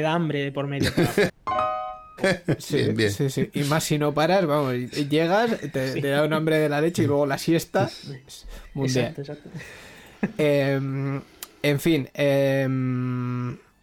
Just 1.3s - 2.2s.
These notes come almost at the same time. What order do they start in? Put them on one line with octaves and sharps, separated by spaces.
C6 F#5 D#5 D#6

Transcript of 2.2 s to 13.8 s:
Sí, Bien, bien. sí, sí. Y más si no paras, vamos, llegas, te, te da un hambre de la leche y luego la siesta. Es mundial. Exacto, exacto. Em, en fin, em,